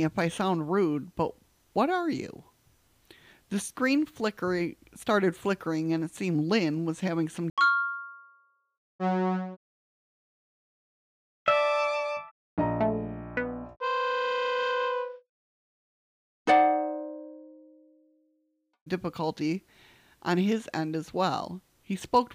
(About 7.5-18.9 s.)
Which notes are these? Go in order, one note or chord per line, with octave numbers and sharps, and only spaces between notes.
C#6 F6
F#3
D5 E5 A5 D6
A#1 D#5 A#5
A3
B3
B4 C5
D#4 C5 D5 F#5